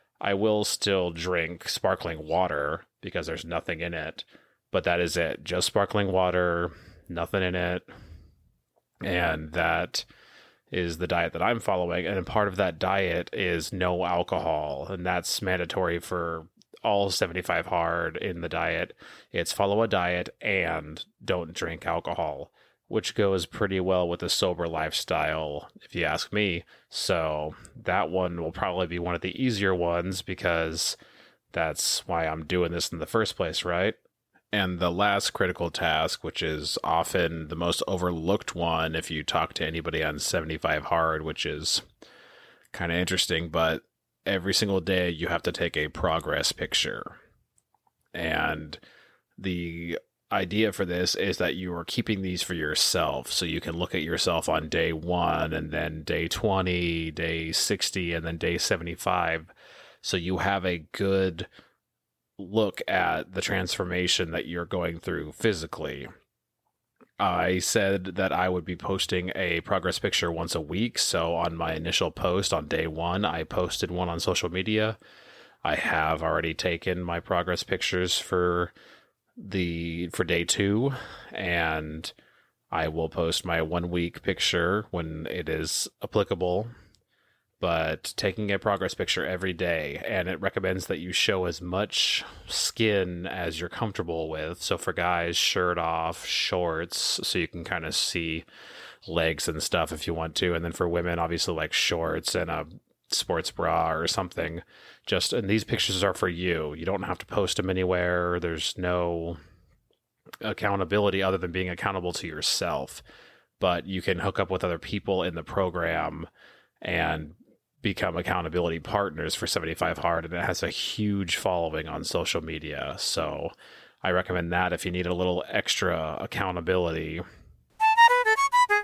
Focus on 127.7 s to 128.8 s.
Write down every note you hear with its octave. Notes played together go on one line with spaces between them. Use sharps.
A5
A#5
B4
A4
C#6
B5
G#4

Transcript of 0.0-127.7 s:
I will still drink sparkling water because there's nothing in it, but that is it. Just sparkling water, nothing in it. And that is the diet that I'm following. And part of that diet is no alcohol, and that's mandatory for all 75 hard in the diet. It's follow a diet and don't drink alcohol, which goes pretty well with the sober lifestyle, if you ask me. So that one will probably be one of the easier ones because that's why I'm doing this in the first place, right? And the last critical task, which is often the most overlooked one if you talk to anybody on 75 hard, which is kind of interesting, but every single day you have to take a progress picture. And the idea for this is that you are keeping these for yourself. So you can look at yourself on day one and then day 20, day 60, and then day 75. So you have a good look at the transformation that you're going through physically. I said that I would be posting a progress picture once a week. So on my initial post on day one, I posted one on social media. I have already taken my progress pictures for the for day two, and I will post my one week picture when it is applicable. But taking a progress picture every day and it recommends that you show as much skin as you're comfortable with. So for guys shirt off shorts so you can kind of see legs and stuff if you want to. And then for women obviously like shorts and a sports bra or something just and these pictures are for you you don't have to post them anywhere there's no accountability other than being accountable to yourself but you can hook up with other people in the program and become accountability partners for 75 Hard, and it has a huge following on social media. So I recommend that if you need a little extra accountability.